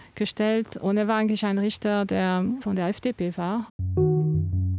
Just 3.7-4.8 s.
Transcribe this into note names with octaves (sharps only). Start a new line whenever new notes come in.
F#2
D#3 F#4
D#3
F#2
F#2